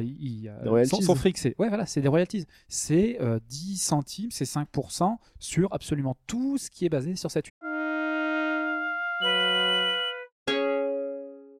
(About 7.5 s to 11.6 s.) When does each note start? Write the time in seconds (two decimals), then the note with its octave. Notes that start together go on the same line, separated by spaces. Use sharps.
7.64 D#4 F5
9.22 F#3 B4 F#7
10.47 C#4 G#4 C#5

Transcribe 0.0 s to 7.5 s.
Il, il, euh, Des royalties. son, son fric, c'est ouais, voilà, c'est des royalties. C'est euh, 10 centimes, c'est 5% sur absolument tout ce qui est basé sur cet